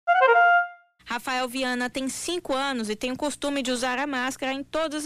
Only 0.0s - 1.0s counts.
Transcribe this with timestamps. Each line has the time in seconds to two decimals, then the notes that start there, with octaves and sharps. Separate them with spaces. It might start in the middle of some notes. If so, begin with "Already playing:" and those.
0.08 F5
0.14 F#5
0.21 C5
0.27 A#4
0.34 F5